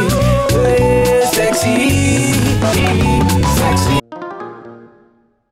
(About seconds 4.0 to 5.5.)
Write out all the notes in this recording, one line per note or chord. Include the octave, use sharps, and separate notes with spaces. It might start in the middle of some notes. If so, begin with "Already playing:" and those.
Already playing: A#2
F3 D#4
F4
G4
A#2 G#4
A#2